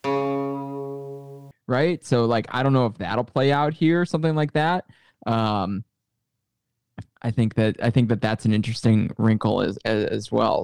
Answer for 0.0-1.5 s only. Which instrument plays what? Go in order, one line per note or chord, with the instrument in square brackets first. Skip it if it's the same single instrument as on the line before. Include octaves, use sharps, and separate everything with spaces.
[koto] C#3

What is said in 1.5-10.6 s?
right? So like, I don't know if that'll play out here, something like that. Um, I think that I think that that's an interesting wrinkle as as, as well.